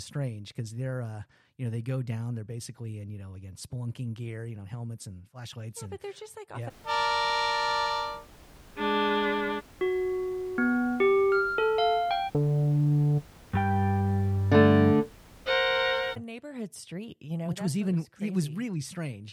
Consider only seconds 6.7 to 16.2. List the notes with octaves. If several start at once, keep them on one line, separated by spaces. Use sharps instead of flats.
A#4 D5 A5
G#3 D4
F#4
B3
G4
F6
A4
F5
G5
D3
G2 G3 G5
D3 A3
A#4 C5 F#5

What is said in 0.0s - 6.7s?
strange because they're uh, you know they go down, they're basically in you know again spelunking gear, you know helmets and flashlights Yeah, and but they're just like off Yeah.